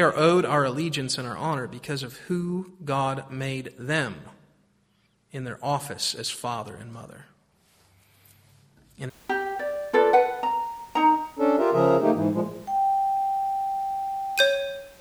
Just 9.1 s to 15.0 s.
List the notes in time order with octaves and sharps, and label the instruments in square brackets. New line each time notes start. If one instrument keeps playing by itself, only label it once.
[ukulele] G4
D5
F4 A4 B4 D5
B4 F#5
A#5
D#4 A#5
[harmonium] C#4 D4 A4
F4 G4 A#4 E5
C#3 F3 G#4 A#4 E5
A3 A#3 D#4 G4
G#2 E3
A#2 F3 G#3
[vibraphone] G5
[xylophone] C#5 G6 D#7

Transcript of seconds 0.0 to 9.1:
are owed our allegiance and our honor because of who God made them in their office as father and mother. And